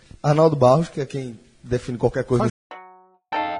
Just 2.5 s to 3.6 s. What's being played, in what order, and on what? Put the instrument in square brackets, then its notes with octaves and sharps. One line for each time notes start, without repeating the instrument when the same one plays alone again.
[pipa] F#3
[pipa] C#3 D#4 A4 [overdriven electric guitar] F5 G5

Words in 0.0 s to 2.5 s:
Arnaldo Barros, que é quem define qualquer coisa do